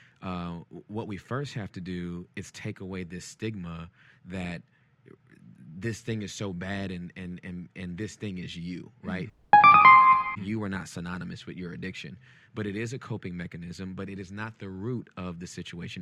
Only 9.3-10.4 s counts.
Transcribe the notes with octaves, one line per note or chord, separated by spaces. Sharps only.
G#5
D6
D#6
C6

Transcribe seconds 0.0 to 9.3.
Uh, what we first have to do is take away this stigma that this thing is so bad and and and and this thing is you right?